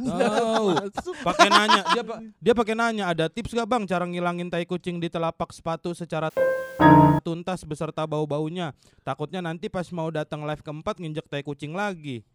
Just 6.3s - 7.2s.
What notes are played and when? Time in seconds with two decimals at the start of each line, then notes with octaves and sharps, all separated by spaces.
6.37 C5
6.79 F1 D3 D#4 E4 A#5 G#6